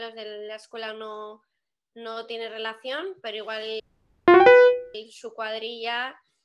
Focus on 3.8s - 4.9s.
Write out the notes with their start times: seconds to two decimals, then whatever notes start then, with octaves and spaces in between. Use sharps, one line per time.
4.28 F4
4.34 F#4
4.40 G5
4.46 B4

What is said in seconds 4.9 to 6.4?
su cuadrilla,